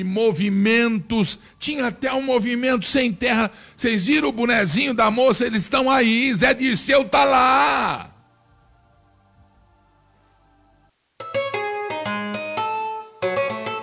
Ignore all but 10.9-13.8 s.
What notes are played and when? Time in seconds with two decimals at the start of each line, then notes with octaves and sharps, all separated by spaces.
11.20 E5
11.34 C#5
11.54 G#4
11.90 D#4
12.05 G#3
12.34 D#4
12.57 A4
13.22 F#3
13.36 C#4
13.50 A3
13.66 A4